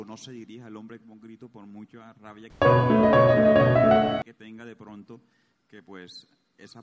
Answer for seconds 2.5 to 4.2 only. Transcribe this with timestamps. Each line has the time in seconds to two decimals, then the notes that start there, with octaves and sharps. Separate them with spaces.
2.62 C#5
2.65 B2 B4
2.90 A3
3.03 D#5
3.13 B2 C#5
3.29 D#5
3.37 A3
3.45 D#5
3.56 C#5
3.60 B2 D#5
3.76 E5
3.83 A3
3.91 F#5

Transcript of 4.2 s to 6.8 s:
que tenga de pronto, que pues esa